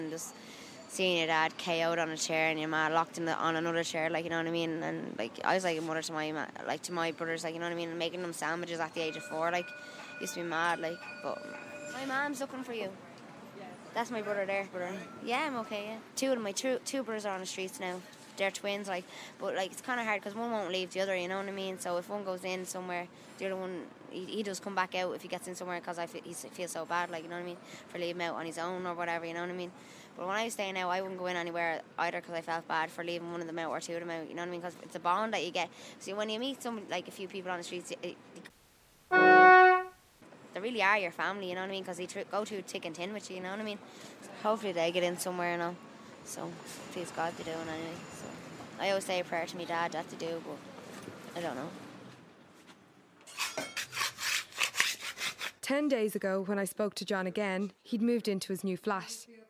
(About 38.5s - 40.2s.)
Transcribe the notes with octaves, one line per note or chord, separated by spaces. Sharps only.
G#2 D#3 F#3 F#4